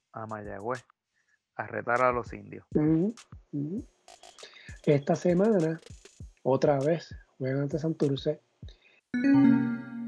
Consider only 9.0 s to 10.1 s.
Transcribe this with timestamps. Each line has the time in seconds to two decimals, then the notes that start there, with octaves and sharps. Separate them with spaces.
9.14 B3
9.24 C#4
9.34 C3
9.44 A#3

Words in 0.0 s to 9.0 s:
a Mayagüez a retar a los indios. Esta semana, otra vez, juegan ante Santurce.